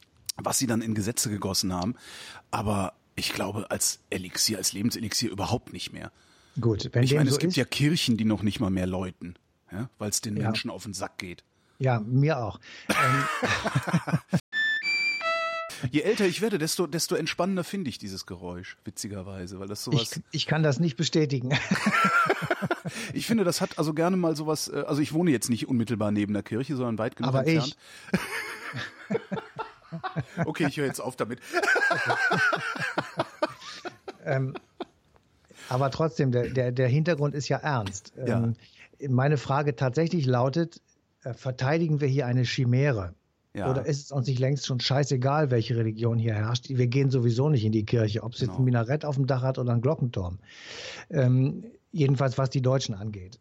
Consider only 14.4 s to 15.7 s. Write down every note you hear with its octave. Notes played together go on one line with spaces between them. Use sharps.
A6
D7
E5